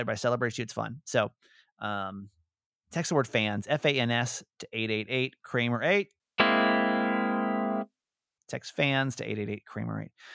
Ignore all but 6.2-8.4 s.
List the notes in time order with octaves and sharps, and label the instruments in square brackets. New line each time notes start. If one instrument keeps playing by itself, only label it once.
[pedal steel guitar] G#3 A#3 C4 E4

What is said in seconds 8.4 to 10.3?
Text fans to 888 Kramer 8.